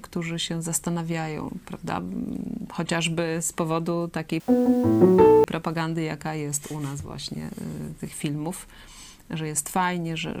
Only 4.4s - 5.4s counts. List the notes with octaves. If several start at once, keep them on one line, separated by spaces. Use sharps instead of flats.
B3
B3
A2
F#3
B1 A4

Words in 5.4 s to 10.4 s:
propagandy, jaka jest u nas właśnie, y, tych filmów, że jest fajnie, że,